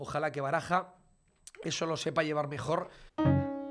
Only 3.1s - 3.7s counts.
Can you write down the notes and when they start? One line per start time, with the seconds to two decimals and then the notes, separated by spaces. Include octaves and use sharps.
3.18 D#4
3.25 F#2 C#3 E3 C#4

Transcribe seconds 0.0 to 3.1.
Ojalá que Baraja eso lo sepa llevar mejor